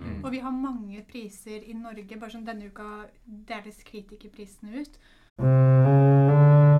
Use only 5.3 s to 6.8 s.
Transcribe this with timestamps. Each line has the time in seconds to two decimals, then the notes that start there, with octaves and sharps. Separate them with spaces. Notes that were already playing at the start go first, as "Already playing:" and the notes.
5.41 C3
5.85 C#3
6.28 D3